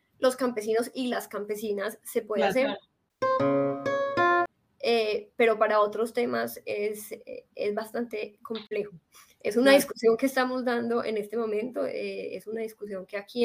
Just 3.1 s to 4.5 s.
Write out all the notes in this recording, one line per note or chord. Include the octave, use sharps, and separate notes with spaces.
C5
C#3
C#5
F4